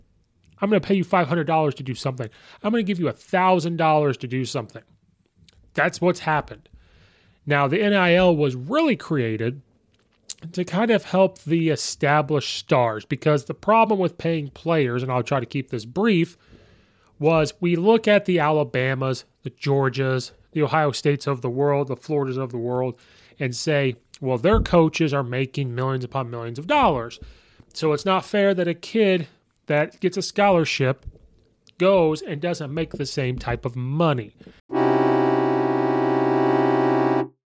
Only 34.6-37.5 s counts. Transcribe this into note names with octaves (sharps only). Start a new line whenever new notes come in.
C3 C#4 D#4 E4 F#4 G4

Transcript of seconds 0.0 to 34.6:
I'm going to pay you $500 to do something. I'm going to give you $1,000 to do something. That's what's happened. Now, the NIL was really created to kind of help the established stars because the problem with paying players, and I'll try to keep this brief, was we look at the Alabamas, the Georgias, the Ohio States of the world, the Floridas of the world, and say, well, their coaches are making millions upon millions of dollars. So it's not fair that a kid that gets a scholarship goes and doesn't make the same type of money.